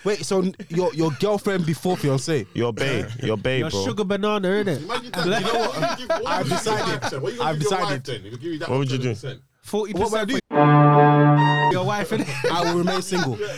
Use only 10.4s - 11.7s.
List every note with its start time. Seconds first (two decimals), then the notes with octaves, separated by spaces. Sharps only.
10.54 D3
10.92 D3
11.38 A#5